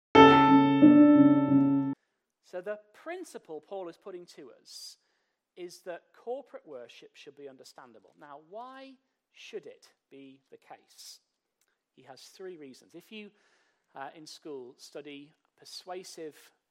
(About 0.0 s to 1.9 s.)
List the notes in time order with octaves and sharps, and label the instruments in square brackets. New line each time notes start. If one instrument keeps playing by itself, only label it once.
[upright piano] C#3 [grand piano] A4
[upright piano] C#3
D4
C#3
C#3